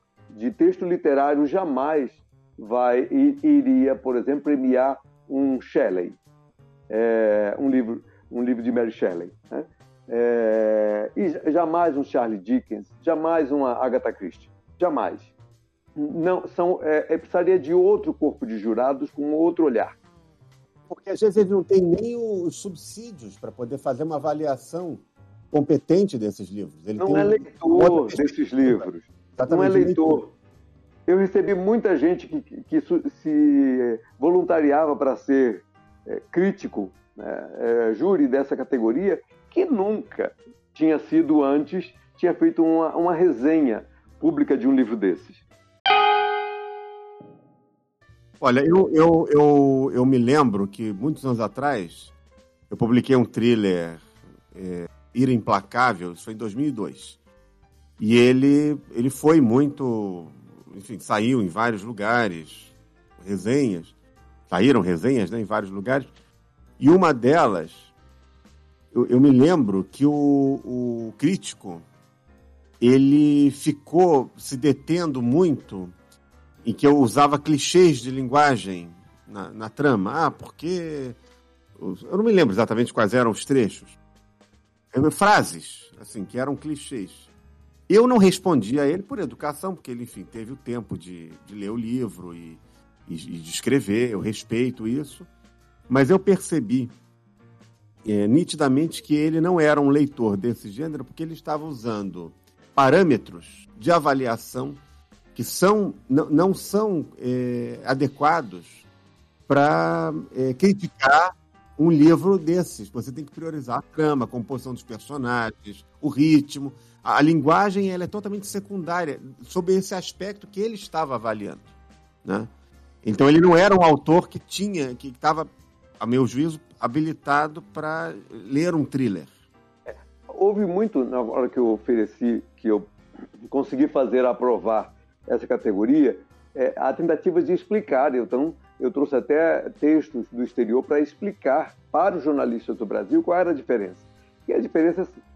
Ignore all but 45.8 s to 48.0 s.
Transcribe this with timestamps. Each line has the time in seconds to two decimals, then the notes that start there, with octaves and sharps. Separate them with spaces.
45.86 G#4 F#5 G5